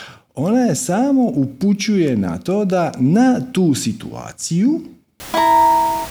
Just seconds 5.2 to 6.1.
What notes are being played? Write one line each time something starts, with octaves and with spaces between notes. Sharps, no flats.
E4 A#5